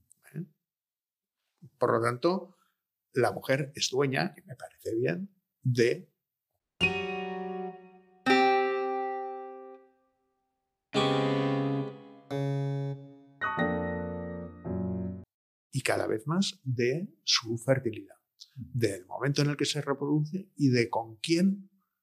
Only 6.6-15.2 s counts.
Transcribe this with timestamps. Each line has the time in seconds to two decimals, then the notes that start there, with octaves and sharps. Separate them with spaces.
6.81 F#3 G3 F#4 D#7 F7
8.26 C4 G4
10.95 C#3 G#3 B3 C4 G4 C#6
12.31 C#3
13.41 A5 C#6 D#6 F#6 A#6
13.57 F2 A#3 D4 A4 G5 A#6
14.64 F#2 A#2